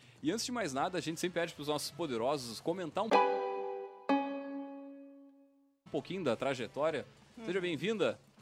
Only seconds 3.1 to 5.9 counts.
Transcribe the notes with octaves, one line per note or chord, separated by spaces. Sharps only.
D4 G4 B4 G#5 B5
C#4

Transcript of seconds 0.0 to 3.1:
E antes de mais nada, a gente sempre pede para os nossos poderosos comentar um